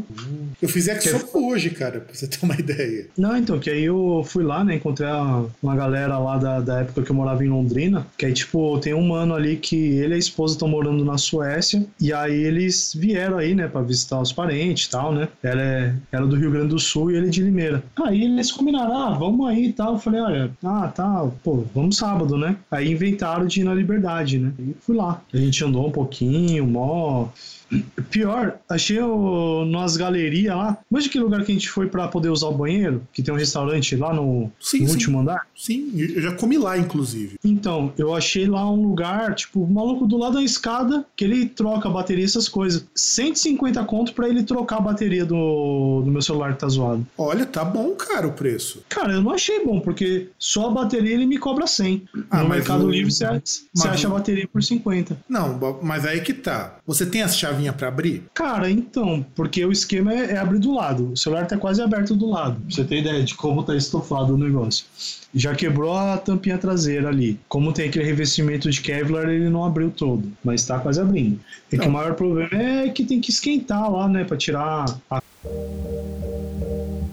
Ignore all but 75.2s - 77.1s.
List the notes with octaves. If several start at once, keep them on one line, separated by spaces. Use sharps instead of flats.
D#2 D#3 G3
D#2 D#3 G3
D#2 D#3 G3
D#2 D#3 G3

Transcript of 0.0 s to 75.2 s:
Hum. Eu fiz yakisoba que... hoje, cara, pra você ter uma ideia. Não, então, que aí eu fui lá, né? Encontrei uma galera lá da, da época que eu morava em Londrina, que aí, tipo, tem um mano ali que ele e a esposa estão morando na Suécia, e aí eles vieram aí, né, pra visitar os parentes e tal, né? Ela é, ela é do Rio Grande do Sul e ele é de Limeira. Aí eles combinaram, ah, vamos aí e tal. Eu falei, olha, ah, tá, pô, vamos sábado, né? Aí inventaram de ir na Liberdade, né? E fui lá. A gente andou um pouquinho, mó Pior, achei o, nas galerias lá. Mas de que lugar que a gente foi para poder usar o banheiro? Que tem um restaurante lá no, sim, no sim. último andar? Sim, eu já comi lá, inclusive. Então, eu achei lá um lugar, tipo, o maluco do lado da escada, que ele troca a bateria essas coisas. 150 conto para ele trocar a bateria do, do meu celular que tá zoado. Olha, tá bom, cara, o preço. Cara, eu não achei bom, porque só a bateria ele me cobra 100. Ah, no Mercado. Livre você, você acha a bateria por 50. Não, mas aí que tá. Você tem as chaves chavinha para abrir? Cara, então, porque o esquema é, é, abrir do lado. O celular tá quase aberto do lado. Pra você ter ideia de como tá estofado o negócio. Já quebrou a tampinha traseira ali. Como tem aquele revestimento de Kevlar, ele não abriu todo, mas tá quase abrindo. É que o maior problema é que tem que esquentar lá, né, para tirar a